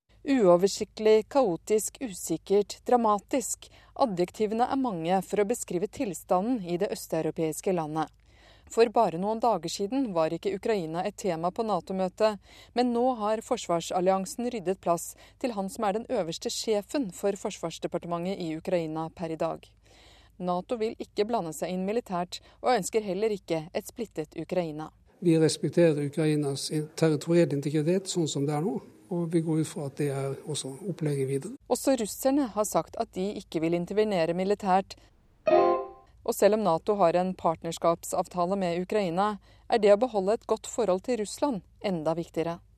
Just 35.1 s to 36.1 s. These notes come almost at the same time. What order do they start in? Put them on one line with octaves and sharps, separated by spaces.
D#5 F4 G4 C5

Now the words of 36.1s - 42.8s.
og selv om Nato har en partnerskapsavtale med Ukraina, er det å beholde et godt forhold til Russland enda viktigere.